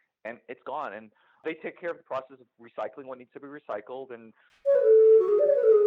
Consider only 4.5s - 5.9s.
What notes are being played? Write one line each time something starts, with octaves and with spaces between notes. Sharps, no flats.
C#5
B4
A4
F#4
G#4
D5
C#5
B4
A4
G#4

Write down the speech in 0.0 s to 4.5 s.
and it's gone and they take care of the process of recycling what needs to be recycled and